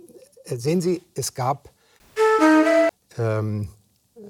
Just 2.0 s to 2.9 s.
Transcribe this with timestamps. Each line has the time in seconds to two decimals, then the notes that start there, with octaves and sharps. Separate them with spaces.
2.18 A4
2.40 D#4
2.65 E5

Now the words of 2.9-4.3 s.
ähm,